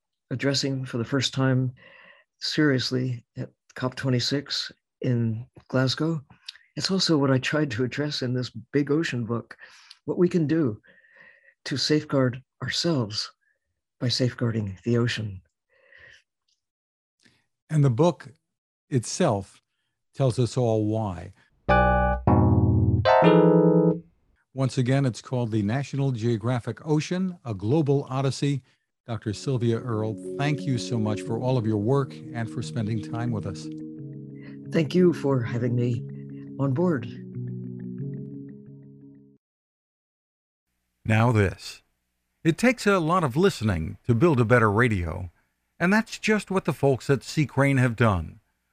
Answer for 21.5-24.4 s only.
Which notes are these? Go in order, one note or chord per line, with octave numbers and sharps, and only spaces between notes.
B1 D5 G5 G#5 D6 F#6
F2 G#2 B2
C5 D#5 E5 F#5 A5 A#5
E3 F3 D#4 G#4 A4 B4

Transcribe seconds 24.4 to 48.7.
Once again, it's called The National Geographic Ocean, a Global Odyssey Dr. Sylvia Earle, thank you so much for all of your work and for spending time with us. Thank you for having me on board. Now, this. It takes a lot of listening to build a better radio, and that's just what the folks at C. Crane have done.